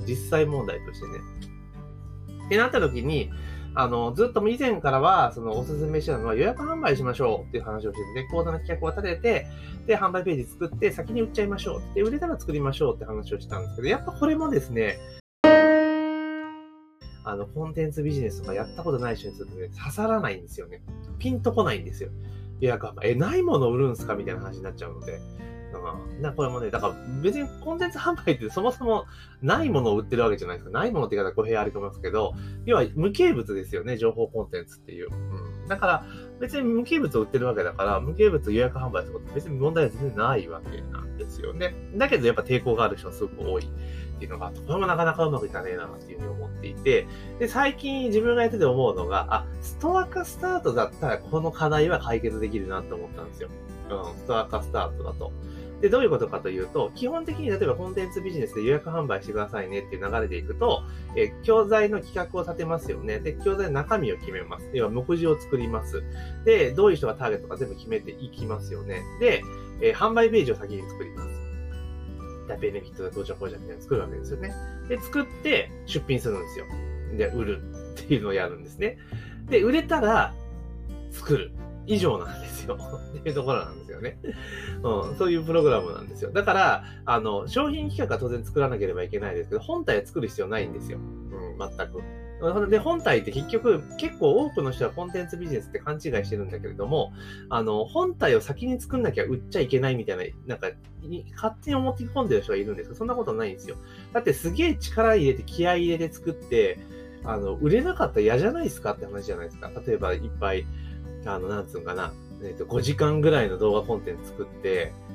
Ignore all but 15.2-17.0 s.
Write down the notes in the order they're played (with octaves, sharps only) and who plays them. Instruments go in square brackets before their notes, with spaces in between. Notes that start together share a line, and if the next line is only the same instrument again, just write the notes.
[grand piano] D#4